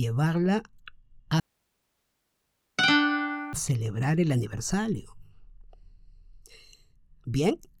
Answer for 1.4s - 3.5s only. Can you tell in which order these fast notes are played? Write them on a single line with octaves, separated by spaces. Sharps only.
F#5 G5 D4